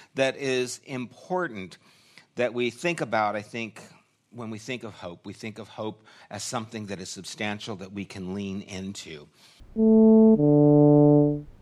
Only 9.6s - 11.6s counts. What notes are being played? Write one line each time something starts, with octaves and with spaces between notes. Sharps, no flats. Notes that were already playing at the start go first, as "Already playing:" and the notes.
A3
D3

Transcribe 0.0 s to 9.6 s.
that is important that we think about, I think, when we think of hope. We think of hope as something that is substantial that we can lean into.